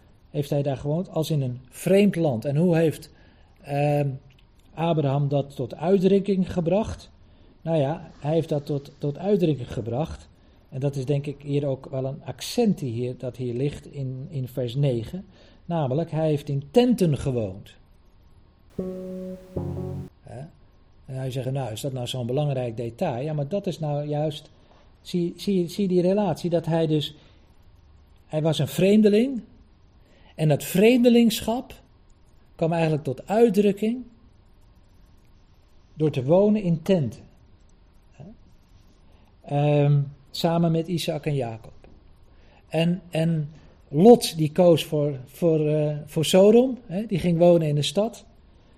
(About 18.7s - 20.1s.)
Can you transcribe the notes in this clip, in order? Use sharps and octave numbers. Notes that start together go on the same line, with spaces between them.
F#3
F#2 C#3 F3
F#3